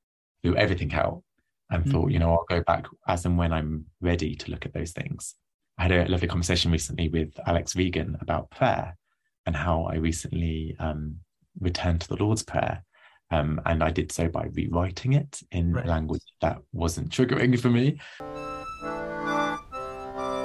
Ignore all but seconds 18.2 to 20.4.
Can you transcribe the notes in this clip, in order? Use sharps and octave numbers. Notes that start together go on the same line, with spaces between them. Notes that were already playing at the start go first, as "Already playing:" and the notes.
Already playing: D3 C4
E6
E3 A3 D4
D6
C3 G3 C4 E6
D6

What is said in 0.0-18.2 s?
threw everything out and mm-hmm. thought, you know, I'll go back as and when I'm ready to look at those things. I had a lovely conversation recently with Alex Regan about prayer and how I recently um, return to the Lord's Prayer. Um, and I did so by rewriting it in right. language that wasn't triggering for me.